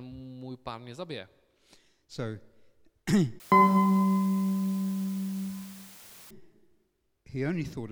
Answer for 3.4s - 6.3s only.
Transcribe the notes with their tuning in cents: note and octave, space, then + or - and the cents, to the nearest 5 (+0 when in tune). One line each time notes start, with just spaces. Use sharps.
G3 -30 C6 -40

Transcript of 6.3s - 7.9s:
he only thought